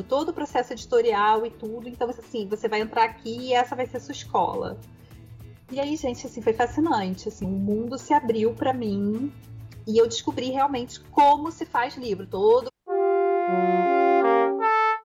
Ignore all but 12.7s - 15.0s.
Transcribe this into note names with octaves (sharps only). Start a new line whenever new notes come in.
F4 G4
F#3
C#4 G4
A#3
A4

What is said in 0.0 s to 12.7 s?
todo o processo editorial e tudo. Então, assim, você vai entrar aqui e essa vai ser a sua escola. E aí, gente, assim, foi fascinante. Assim, o mundo se abriu para mim e eu descobri realmente como se faz livro, todo